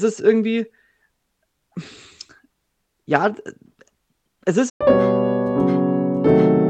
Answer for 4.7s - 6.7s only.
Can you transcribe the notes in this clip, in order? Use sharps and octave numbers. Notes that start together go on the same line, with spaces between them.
D5
B2 G3 B3 C#5
C#3 F#3 B3
C3 D#3 F#3 A3 A4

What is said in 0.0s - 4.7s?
ist irgendwie, ja, es ist